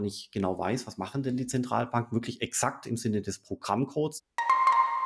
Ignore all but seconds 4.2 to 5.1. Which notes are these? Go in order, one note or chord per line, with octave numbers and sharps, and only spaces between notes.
A#5
C6
C6
A#5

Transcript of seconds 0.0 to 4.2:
nicht genau weiß, was machen denn die Zentralbanken wirklich exakt im Sinne des Programmcodes,